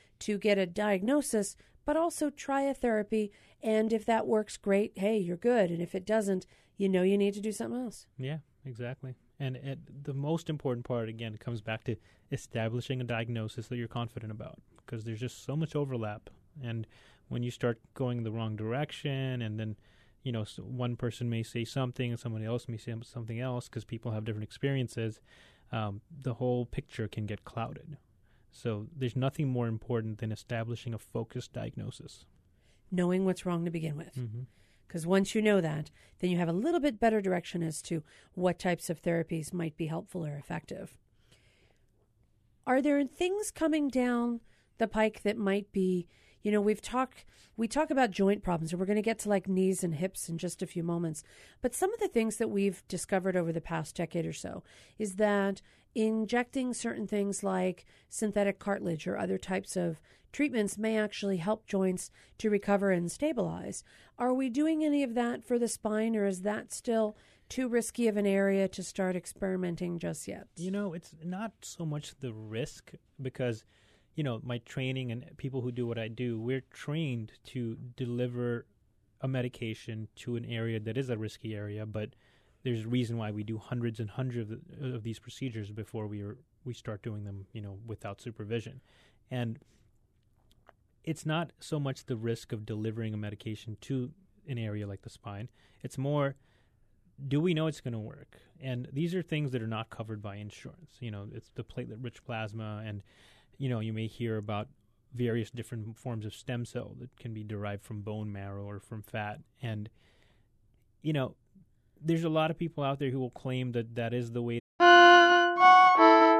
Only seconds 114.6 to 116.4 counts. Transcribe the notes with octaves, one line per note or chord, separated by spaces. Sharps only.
F4 F#6
F#5 C#6
E4 A4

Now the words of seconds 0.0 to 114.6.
to get a diagnosis, but also try a therapy. And if that works, great. Hey, you're good. And if it doesn't, you know you need to do something else. Yeah, exactly. And it, the most important part, again, comes back to establishing a diagnosis that you're confident about because there's just so much overlap. And when you start going the wrong direction, and then, you know, one person may say something and somebody else may say something else because people have different experiences, um, the whole picture can get clouded. So there's nothing more important than establishing a focused diagnosis. Knowing what's wrong to begin with. Mm-hmm. Because once you know that, then you have a little bit better direction as to what types of therapies might be helpful or effective. Are there things coming down the pike that might be you know we've talked we talk about joint problems and we're going to get to like knees and hips in just a few moments. But some of the things that we've discovered over the past decade or so is that injecting certain things like synthetic cartilage or other types of treatments may actually help joints to recover and stabilize. Are we doing any of that for the spine or is that still too risky of an area to start experimenting just yet? You know it's not so much the risk because you know, my training and people who do what I do, we're trained to deliver a medication to an area that is a risky area, but there's a reason why we do hundreds and hundreds of, these procedures before we are, we start doing them, you know, without supervision. And it's not so much the risk of delivering a medication to an area like the spine. It's more do we know it's going to work? And these are things that are not covered by insurance. You know, it's the platelet rich plasma and you know, you may hear about various different forms of stem cell that can be derived from bone marrow or from fat. And, you know, there's a lot of people out there who will claim that that is the way